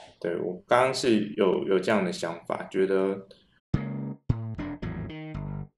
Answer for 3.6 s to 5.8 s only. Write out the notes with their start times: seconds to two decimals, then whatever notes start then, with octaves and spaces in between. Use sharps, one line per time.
3.74 C#3 G#3 A#3
4.29 A2
4.58 F1 F#2 D4
4.82 G#1 E2 A2 F#3
5.09 D#3
5.34 G1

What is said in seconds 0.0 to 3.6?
对，我刚刚是有有这样的想法，觉得